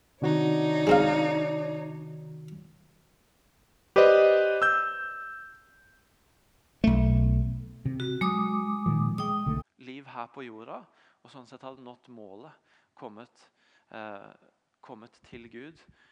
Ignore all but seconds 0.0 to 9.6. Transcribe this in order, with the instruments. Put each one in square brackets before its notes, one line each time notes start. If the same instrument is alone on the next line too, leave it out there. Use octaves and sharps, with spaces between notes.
[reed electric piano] C3 D#3 F#4 [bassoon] D4 [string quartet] D#4 C#5
[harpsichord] G#3 C4 F5
[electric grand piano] G4 B4 C5 D5 D#5
E6 G6
[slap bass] B1 A3
[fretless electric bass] C3
[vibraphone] F#4
[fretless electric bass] F#3 [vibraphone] G#3 D6 D#6
[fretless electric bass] A#2 D#3 F3
[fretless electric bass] G#3 [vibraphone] G5 D#6
[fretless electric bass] B1 D3 A3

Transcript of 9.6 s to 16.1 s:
liv her på jorda og sånn sett hadde nådd målet, kommet, eh, kommet til Gud,